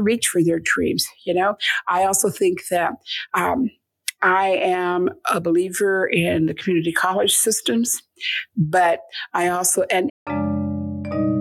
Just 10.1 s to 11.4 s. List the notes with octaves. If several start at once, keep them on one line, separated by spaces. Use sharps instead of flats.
F#2 C#3 F3 G#3 D4 D5
D5
B2 G3 D#4 D#5